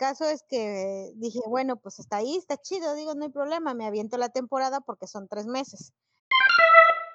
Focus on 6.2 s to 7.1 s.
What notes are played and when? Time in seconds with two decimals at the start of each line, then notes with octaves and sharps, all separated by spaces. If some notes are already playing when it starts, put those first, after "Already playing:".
6.31 C6
6.40 G5
6.49 F6
6.58 E5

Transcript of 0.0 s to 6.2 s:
caso es que dije, bueno, pues hasta ahí está chido, digo, no hay problema, me aviento la temporada porque son tres meses.